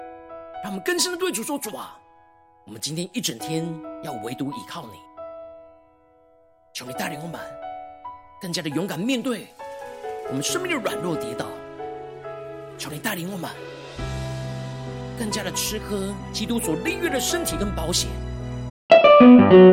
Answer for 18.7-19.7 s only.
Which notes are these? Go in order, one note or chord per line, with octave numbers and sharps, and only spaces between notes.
E5
D5
B3
G2
F#3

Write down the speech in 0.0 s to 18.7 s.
让我们更深的对主说：“主啊，我们今天一整天要唯独依靠你，求你带领我们更加的勇敢面对我们生命的软弱跌倒。求你带领我们更加的吃喝基督所立约的身体跟保险，